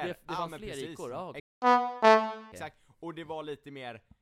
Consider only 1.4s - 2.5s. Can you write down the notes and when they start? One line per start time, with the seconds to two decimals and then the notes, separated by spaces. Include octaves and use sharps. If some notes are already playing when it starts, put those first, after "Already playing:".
1.64 B3
2.03 A3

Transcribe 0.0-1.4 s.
det, det Ja, fanns fler precis. ICor, ja okej.